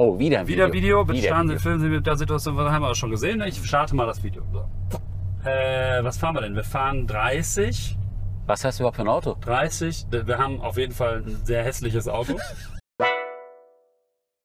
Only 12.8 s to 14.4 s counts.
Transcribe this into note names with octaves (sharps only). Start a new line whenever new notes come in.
B4 D5 E5 F#5 B5